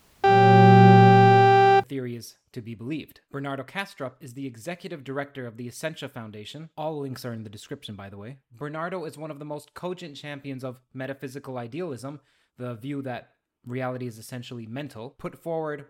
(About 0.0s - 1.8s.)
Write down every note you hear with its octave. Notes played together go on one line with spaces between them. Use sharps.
A#2 F#3 G4